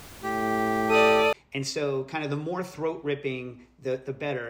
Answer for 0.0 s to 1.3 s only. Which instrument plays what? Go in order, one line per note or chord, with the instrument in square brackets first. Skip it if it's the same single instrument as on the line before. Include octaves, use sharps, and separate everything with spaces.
[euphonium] A2 [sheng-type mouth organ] G4
[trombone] A4 [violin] D5 D#6